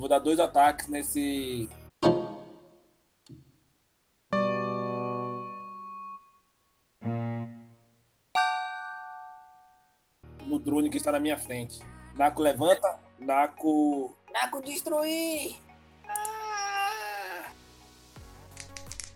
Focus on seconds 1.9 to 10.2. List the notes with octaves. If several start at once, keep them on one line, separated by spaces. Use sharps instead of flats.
F3 G#3 B3 C#4 D#4 F4
B2 G3 D5 C#6
A#2
F#5 A5 D6 F#6 G6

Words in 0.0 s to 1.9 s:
vou dar dois ataques nesse.